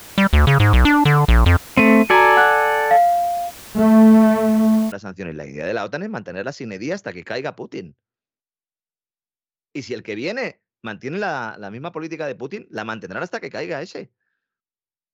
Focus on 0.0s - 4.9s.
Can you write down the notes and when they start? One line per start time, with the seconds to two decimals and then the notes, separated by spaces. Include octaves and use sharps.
0.18 G3
0.33 D2
0.47 C#3
0.60 G#2
0.73 B1
0.85 D4
1.05 D3
1.28 A#1
1.46 F2
1.77 A3 C4 D#7
2.10 F#4 A4 D5 G#5 A#5
2.37 F#5 F#6
2.91 F5
3.78 A3